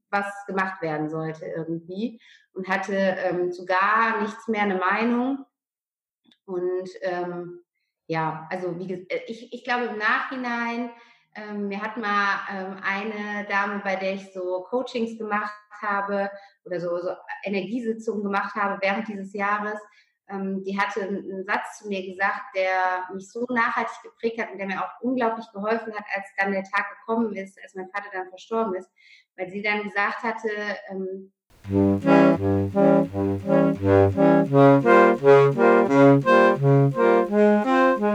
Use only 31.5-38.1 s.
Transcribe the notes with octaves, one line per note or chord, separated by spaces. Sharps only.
G2
E3 G3 C#4
G2
E3 G3 C#4
G2
E3 G3 C#4
G2
E3 G3 C#4
C#3
G3 A#3 F4 C5
C#3
G3 A#3 F4 C5
C#3
G3 A#3 F4 C5
C#3
G3 A#3 F4 C5
G#3
C4 F4 C5
G#3